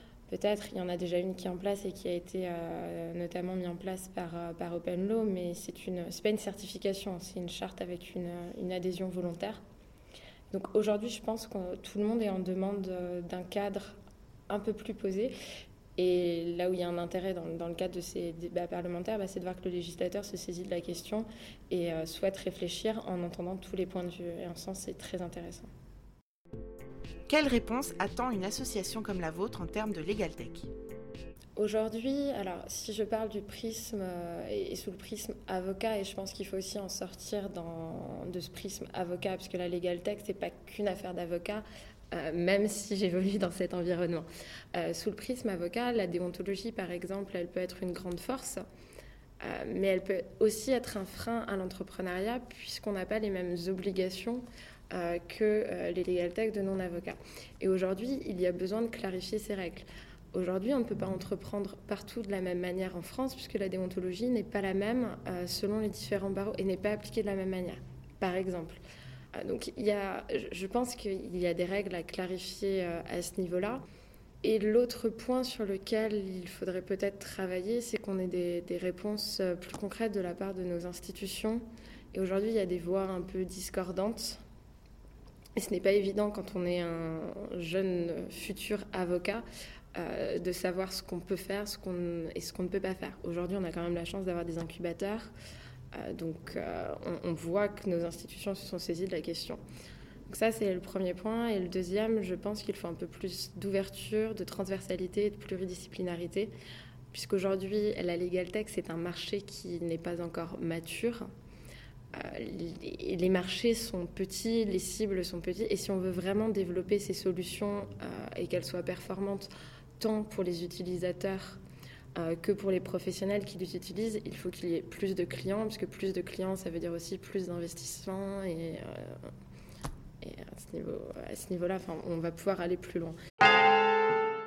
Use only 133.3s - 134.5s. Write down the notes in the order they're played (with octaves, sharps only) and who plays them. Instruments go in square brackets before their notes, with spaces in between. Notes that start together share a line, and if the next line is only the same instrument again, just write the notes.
[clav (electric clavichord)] G#3 C5 F5 [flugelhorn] A4 [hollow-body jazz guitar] G5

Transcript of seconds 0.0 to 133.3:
Peut-être il y en a déjà une qui est en place et qui a été euh, notamment mise en place par, par Open Law, mais c'est une pas une certification, c'est une charte avec une, adhésion volontaire. Donc aujourd'hui, je pense que tout le monde est en demande d'un cadre un peu plus posé. Et là où il y a un intérêt dans, le cadre de ces débats parlementaires, bah, c'est de voir que le législateur se saisit de la question et euh, souhaite réfléchir en entendant tous les points de vue. Et en ce sens, c'est très intéressant. Quelle réponse attend une association comme la vôtre en termes de Legal Tech? Aujourd'hui, alors si je parle du prisme euh, et, sous le prisme avocat, et je pense qu'il faut aussi en sortir dans, de ce prisme avocat, parce que la Legal Tech, c'est pas qu'une affaire d'avocat, euh, même si j'évolue dans cet environnement. Euh, sous le prisme avocat, la déontologie, par exemple, elle peut être une grande force, euh, mais elle peut aussi être un frein à l'entrepreneuriat, puisqu'on n'a pas les mêmes obligations que les legal tech de non-avocats. Et aujourd'hui, il y a besoin de clarifier ces règles. Aujourd'hui, on ne peut pas entreprendre partout de la même manière en France, puisque la déontologie n'est pas la même selon les différents barreaux et n'est pas appliquée de la même manière. Par exemple, euh, donc il y a, je pense qu'il y a des règles à clarifier euh, à ce niveau-là. Et l'autre point sur lequel il faudrait peut-être travailler, c'est qu'on ait des, réponses euh, plus concrètes de la part de nos institutions. Et aujourd'hui, il y a des voix un peu discordantes. Et ce n'est pas évident quand on est un jeune futur avocat euh, de savoir ce qu'on peut faire ce et ce qu'on ne peut pas faire. Aujourd'hui, on a quand même la chance d'avoir des incubateurs. Euh, donc on, voit que nos institutions se sont saisies de la question. Donc ça, c'est le premier point. Et le deuxième, je pense qu'il faut un peu plus d'ouverture, de transversalité de pluridisciplinarité, puisqu'aujourd'hui, la Legal Tech, c'est un marché qui n'est pas encore mature. Euh, les, marchés sont petits, les cibles sont petites, et si on veut vraiment développer ces solutions et qu'elles soient performantes, tant pour les utilisateurs euh, que pour les professionnels qui les utilisent, il faut qu'il y ait plus de clients, puisque plus de clients, ça veut dire aussi plus d'investissement. Et, euh, à ce niveau-là, on va pouvoir aller plus loin.